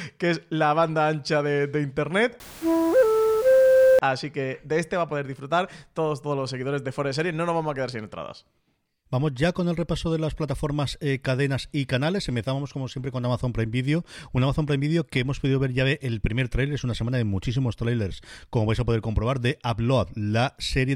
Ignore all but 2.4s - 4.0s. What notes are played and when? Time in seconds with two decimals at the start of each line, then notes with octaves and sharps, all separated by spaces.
2.62 E4
2.93 C5
3.03 A4
3.43 C5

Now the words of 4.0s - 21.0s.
Así que de este va a poder disfrutar todos, todos los seguidores de de Series. No nos vamos a quedar sin entradas. Vamos ya con el repaso de las plataformas, eh, cadenas y canales. Empezamos como siempre con Amazon Prime Video. Un Amazon Prime Video que hemos podido ver ya el primer trailer. Es una semana de muchísimos trailers, como vais a poder comprobar, de Upload, la serie